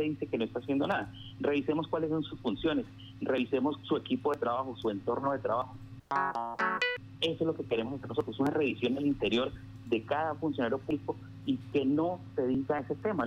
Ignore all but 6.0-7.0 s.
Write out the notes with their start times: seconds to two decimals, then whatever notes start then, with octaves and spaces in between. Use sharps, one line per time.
6.11 C#3 F#3
6.35 A#2
6.59 F#3 A3 C#4
6.82 B4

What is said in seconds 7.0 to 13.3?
Eso es lo que queremos hacer nosotros, una revisión del interior de cada funcionario público y que no se diga ese tema.